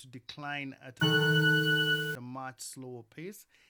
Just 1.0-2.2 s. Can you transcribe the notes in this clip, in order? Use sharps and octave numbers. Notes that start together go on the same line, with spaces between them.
D#3 A4 F#6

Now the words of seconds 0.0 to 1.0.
to decline at